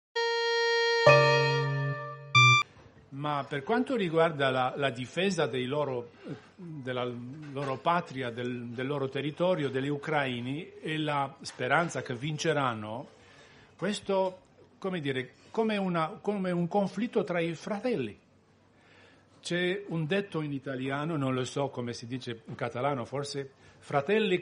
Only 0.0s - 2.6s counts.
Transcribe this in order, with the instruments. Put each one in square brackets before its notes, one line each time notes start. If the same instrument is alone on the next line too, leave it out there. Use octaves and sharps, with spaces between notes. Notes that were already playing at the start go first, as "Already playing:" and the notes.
[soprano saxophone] A#4
[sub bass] C#3 [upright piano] D5 D#7
[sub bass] B2 [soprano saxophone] D6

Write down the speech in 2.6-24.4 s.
Ma per quanto riguarda la, la difesa loro, della loro patria, del, del, loro territorio, degli ucraini e la speranza che vinceranno, questo, come dire, come, una, come un conflitto tra i fratelli. C'è un detto in italiano, non lo so come si dice in catalano, forse fratelli